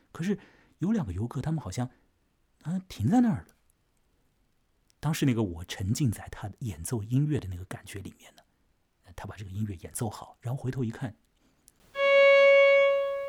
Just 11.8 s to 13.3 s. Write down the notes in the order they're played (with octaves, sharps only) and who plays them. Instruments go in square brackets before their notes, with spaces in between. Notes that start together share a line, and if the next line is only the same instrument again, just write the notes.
[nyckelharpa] C#5